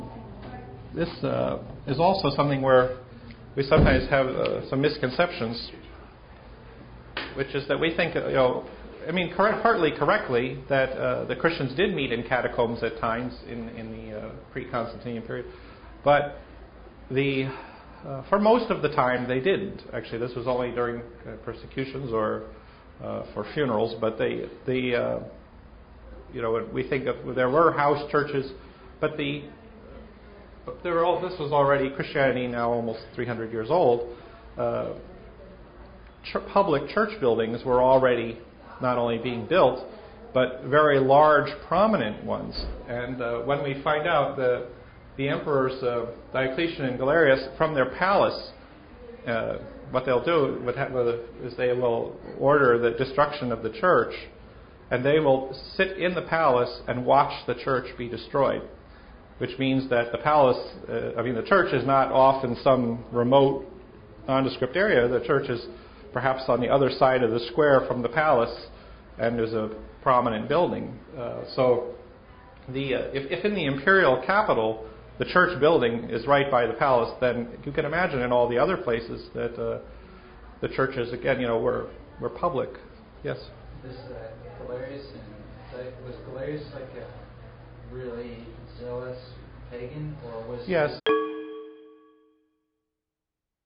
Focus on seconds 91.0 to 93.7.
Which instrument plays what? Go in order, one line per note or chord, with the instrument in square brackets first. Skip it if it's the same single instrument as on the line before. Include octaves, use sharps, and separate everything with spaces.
[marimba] D#4 A4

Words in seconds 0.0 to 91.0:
this uh, is also something where we sometimes have uh, some misconceptions which is that we think, you know, I mean, partly correctly, that uh, the Christians did meet in catacombs at times in, in the uh, pre-Constantinian period, but the uh, for most of the time they didn't. Actually, this was only during uh, persecutions or uh, for funerals. But they, the, uh, you know, we think of there were house churches, but the but there were all, this was already Christianity now almost 300 years old ch- public church buildings were already not only being built, but very large, prominent ones. And uh, when we find out the, the emperors uh, Diocletian and Galerius from their palace, uh, what they'll do is they will order the destruction of the church, and they will sit in the palace and watch the church be destroyed. Which means that the palace, uh, I mean, the church is not off in some remote, nondescript area. The church is perhaps on the other side of the square from the palace, and there's a prominent building. Uh, so, the uh, if, if in the imperial capital the church building is right by the palace, then you can imagine in all the other places that uh, the churches, again, you know, were were public. Yes. This uh, Galerius and was Galerius like a really zealous pagan, or was yes.